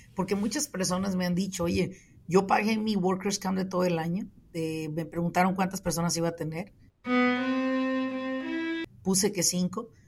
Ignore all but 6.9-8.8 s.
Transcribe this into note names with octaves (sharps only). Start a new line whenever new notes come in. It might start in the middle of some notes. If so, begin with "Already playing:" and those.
B3
C4
C4
E4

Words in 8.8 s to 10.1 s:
puse que cinco,